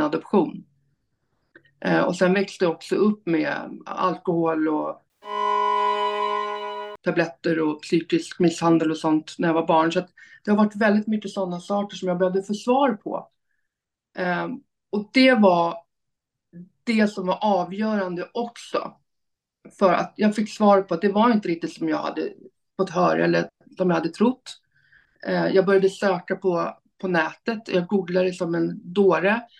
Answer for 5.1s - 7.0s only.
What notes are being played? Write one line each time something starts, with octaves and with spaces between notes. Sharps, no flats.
G#3 B5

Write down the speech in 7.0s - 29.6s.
tabletter och psykisk misshandel och sånt när jag var barn. Så det har varit väldigt mycket sådana saker som jag behövde få svar på. Ehm, och det var det som var avgörande också. För att jag fick svar på att det var inte riktigt som jag hade fått höra eller som jag hade trott. Ehm, jag började söka på, på nätet. Jag googlade som en dåre.